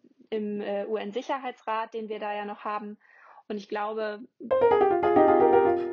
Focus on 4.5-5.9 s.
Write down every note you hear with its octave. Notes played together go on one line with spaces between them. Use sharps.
C5
A#4
G#4
G4
F4
F4 G#4
D#4 G4
F4 G#4
G4 A#4
G4 A#4
F4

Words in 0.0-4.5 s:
im äh, UN-Sicherheitsrat, den wir da ja noch haben. Und ich glaube,